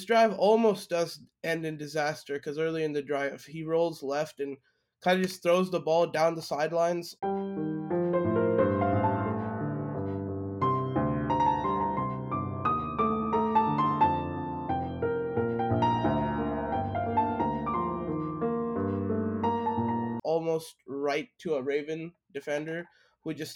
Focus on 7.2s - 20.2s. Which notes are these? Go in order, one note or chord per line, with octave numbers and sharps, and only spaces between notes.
G3 G5
D#3
F3
C5
A2
A#4
G2 C5
F5
A1
A5
A3
D3
G2
G2
C3 C6
D2
D2 A#5
A#5
A5
G3 C6
A#5
C3 C6
G1 D6
D#2 D#6
A3 D6
A3 A#5
A5
D3
C6
F2 A5
F2
F1 G5
F1 A#4
A#2 A#4
G5
A#1
A#5
D2
A#3
G1 G5
F5
A#3
A5
D2 A#5
D6
F3 C6
D#3
A#3
G2
A3
A#3 A#5
A5
A#2
A#5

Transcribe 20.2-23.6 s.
almost right to a Raven defender who just